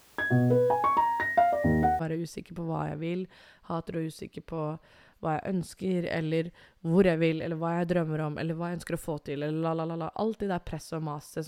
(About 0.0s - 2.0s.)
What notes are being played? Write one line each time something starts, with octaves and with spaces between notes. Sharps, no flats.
G#6
B2
B4
G#5
C#6
A#5
A#6
F5
D5
D#2
F#5